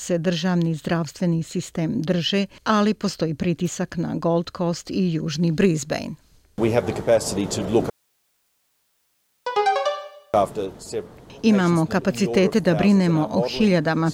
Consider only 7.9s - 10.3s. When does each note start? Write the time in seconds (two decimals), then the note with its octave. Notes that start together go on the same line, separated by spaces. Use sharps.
9.46 B4
9.56 G#4
9.66 G5
9.76 C#5
9.85 D5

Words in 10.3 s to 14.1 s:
after Imamo kapacitete da brinemo o hiljadama